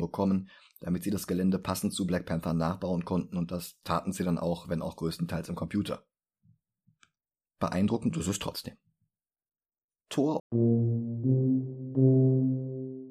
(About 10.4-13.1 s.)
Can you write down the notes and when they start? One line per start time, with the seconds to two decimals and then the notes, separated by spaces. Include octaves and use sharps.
10.52 A#2
11.24 C3
11.96 C3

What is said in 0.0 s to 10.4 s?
bekommen, damit sie das Gelände passend zu Black Panther nachbauen konnten und das taten sie dann auch, wenn auch größtenteils im Computer. Beeindruckend ist es trotzdem. Thor